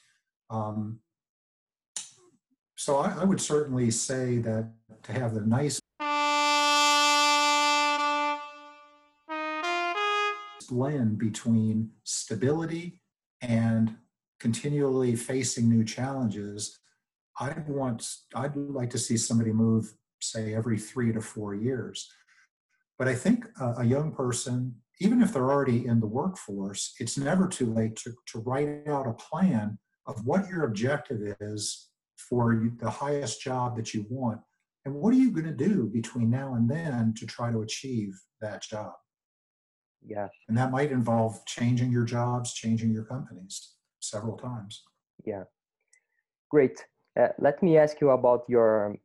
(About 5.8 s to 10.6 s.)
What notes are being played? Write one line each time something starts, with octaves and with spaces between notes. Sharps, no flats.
D4
D4
D#4
F4
G#4